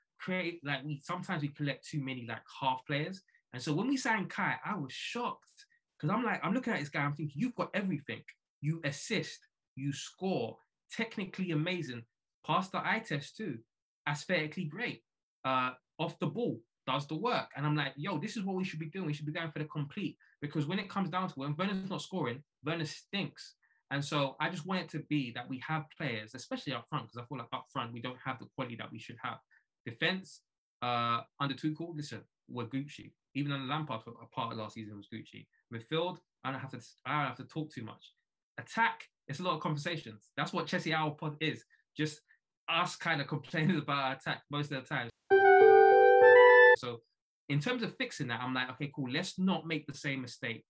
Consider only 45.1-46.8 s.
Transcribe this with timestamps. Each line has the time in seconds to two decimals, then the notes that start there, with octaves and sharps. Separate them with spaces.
45.31 G4 G5
45.44 F#5
45.59 A4 G5
45.91 B4
46.22 B4 A5
46.35 B5
46.49 A5